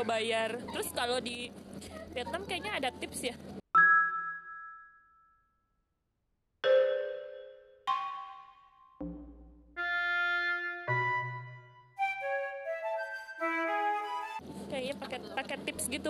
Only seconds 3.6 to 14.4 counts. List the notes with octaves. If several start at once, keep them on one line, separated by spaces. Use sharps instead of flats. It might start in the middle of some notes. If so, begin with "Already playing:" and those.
E6 G#6
G#4 B4 C5 D5
G5 C6 C#6
A#1
F4
B2 B5
G5
C#5
E5
A5
G6
G6
E4
G#4
B5
A5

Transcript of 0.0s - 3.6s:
bayar. Terus kalau di Vietnam kayaknya ada tips ya.